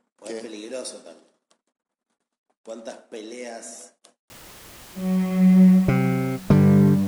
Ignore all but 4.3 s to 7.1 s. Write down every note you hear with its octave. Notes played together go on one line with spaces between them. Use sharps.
F#3
C3
G2 D3 G3